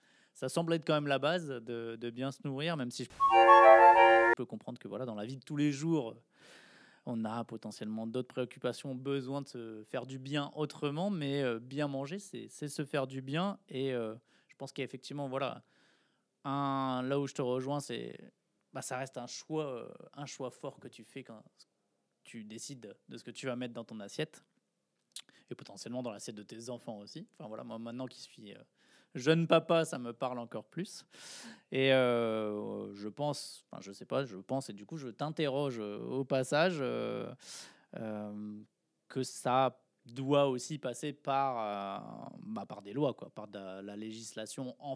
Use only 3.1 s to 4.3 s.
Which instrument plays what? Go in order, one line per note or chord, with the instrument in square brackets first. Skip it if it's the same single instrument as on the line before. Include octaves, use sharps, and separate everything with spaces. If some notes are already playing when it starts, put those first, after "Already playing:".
[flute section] C#6
F4 A#4 C#5 G5 A#5
A5 C#6
E5 G5
F5 A5
F4 A#4 C#5 G5 A#5